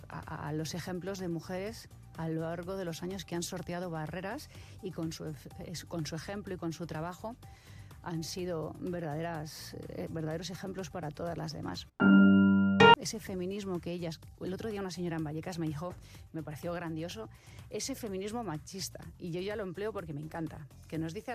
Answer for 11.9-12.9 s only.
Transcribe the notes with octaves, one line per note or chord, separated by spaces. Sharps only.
G2 F6
A#4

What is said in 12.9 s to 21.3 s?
Ese feminismo que ellas, el otro día una señora en Vallecas me dijo, me pareció grandioso, ese feminismo machista, y yo ya lo empleo porque me encanta, que nos dice a